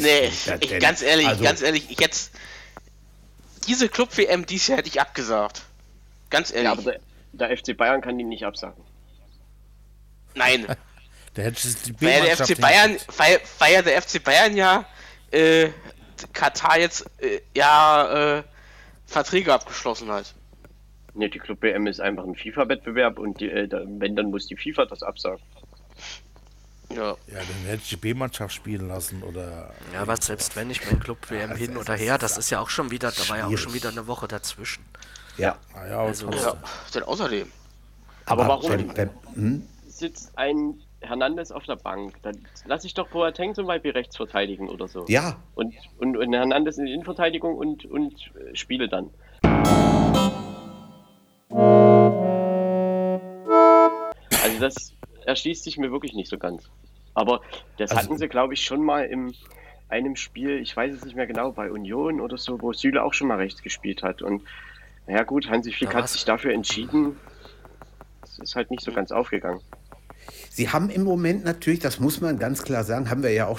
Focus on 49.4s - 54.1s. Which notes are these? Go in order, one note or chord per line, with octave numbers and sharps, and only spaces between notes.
A1 G2 D3
F2 G#2 E5
G3 C4
A#2 G#3 A#3
F#3
E4 A4